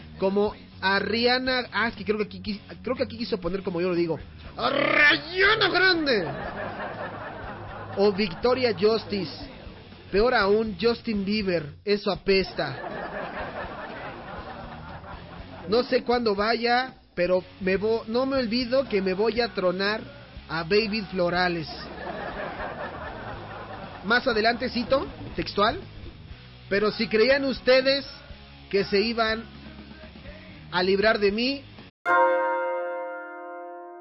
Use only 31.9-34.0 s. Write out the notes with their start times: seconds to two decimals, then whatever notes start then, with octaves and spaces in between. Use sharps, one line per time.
32.06 D#4 F4 C5 F5